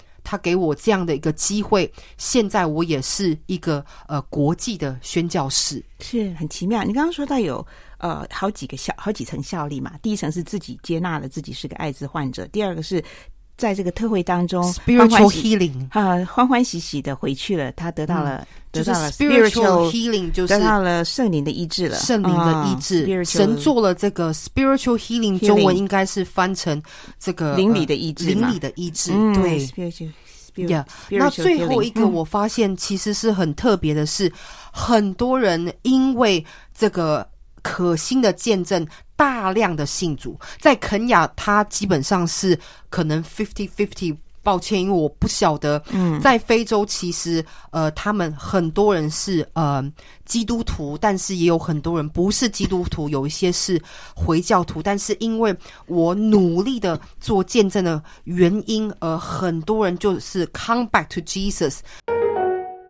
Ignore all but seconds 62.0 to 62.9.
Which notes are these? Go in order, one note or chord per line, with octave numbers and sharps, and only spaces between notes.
A#4
G#4
F#4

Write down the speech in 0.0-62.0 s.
他给我这样的一个机会。现在我也是一个呃国际的宣教士，是很奇妙。你刚刚说到有呃好几个效好几层效力嘛，第一层是自己接纳了自己是个艾滋患者，第二个是。在这个特会当中，spiritual healing 啊，欢欢喜喜的回去了。他得到了，嗯、得到了 spiritual healing，就是得到了圣灵的医治了。圣灵的医治，哦、神做了这个 spiritual healing，, 中文应该是翻成 这个灵里的医治，灵里的医治。对，yeah, 那最后一个我发现其实是很特别的是，嗯、很多人因为这个可欣的见证。大量的信主在肯雅，他基本上是 可能 fifty fifty。抱歉，因为我不晓得。嗯，在非洲其实呃，他们很多人是呃基督徒，但是也有很多人不是基督徒，有一些是回教徒。但是因为 我努力的做见证的原因，呃，很多人就是 come back to Jesus，